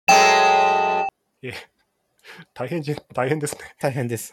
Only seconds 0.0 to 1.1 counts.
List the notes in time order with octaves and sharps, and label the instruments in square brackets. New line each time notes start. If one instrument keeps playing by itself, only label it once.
[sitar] F#2 G#3 A3 [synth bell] G5 E7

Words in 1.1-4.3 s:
え、大変じ、大変ですね。大変です。